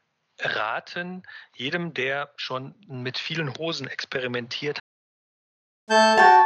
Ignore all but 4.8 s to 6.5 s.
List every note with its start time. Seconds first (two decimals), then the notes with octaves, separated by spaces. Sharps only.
5.90 A3 A5 G6
6.17 F#4 G5 A5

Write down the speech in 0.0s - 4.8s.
raten, jedem, der schon mit vielen Hosen experimentiert